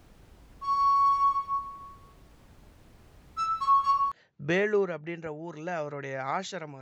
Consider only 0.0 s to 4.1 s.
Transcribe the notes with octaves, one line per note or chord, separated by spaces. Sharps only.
C#6
E6
C#6
C#6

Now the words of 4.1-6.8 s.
பேலூர் அப்படின்ற ஊரில் அவருடைய ஆசிரமம்